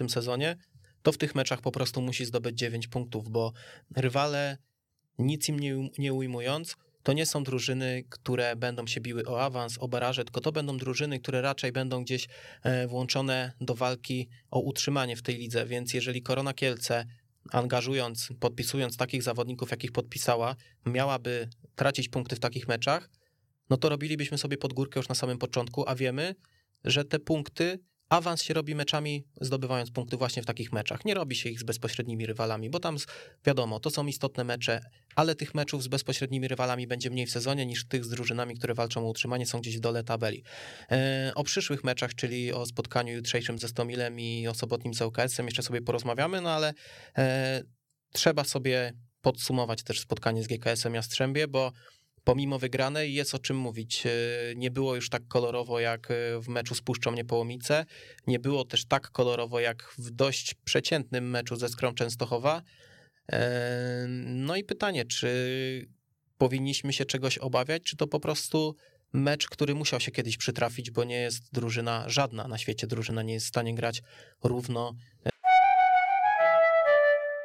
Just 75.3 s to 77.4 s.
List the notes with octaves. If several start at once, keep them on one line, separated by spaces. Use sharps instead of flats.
F#5
G5
F#5
F#5
G5
G#5
E5
D5